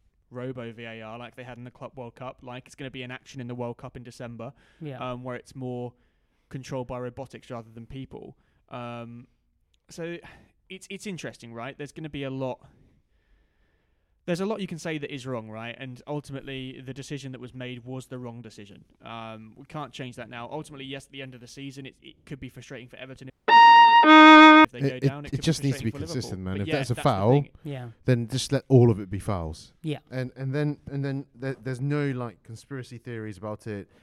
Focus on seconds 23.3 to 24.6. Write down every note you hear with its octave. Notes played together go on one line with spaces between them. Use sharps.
A#5
D#4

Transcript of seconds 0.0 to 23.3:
Robo VAR like they had in the Club World Cup, like it's going to be an action in the World Cup in December, yeah. um, where it's more controlled by robotics rather than people. Um, so it's it's interesting, right? There's going to be a lot. There's a lot you can say that is wrong, right? And ultimately, the decision that was made was the wrong decision. Um, we can't change that now. Ultimately, yes, at the end of the season, it, it could be frustrating for Everton